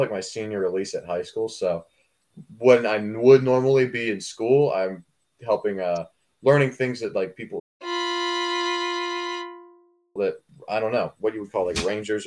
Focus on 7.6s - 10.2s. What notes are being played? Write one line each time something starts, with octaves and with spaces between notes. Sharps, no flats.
F4 B5